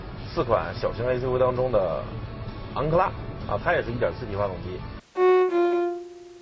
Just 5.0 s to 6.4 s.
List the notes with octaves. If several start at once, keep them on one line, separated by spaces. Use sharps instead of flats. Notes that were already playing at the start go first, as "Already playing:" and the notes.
F#4
F4